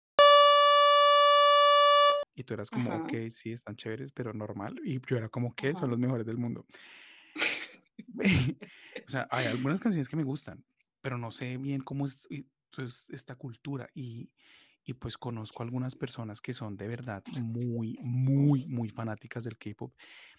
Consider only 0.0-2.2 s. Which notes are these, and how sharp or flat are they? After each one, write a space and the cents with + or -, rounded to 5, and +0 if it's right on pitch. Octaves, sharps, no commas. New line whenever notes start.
D5 -25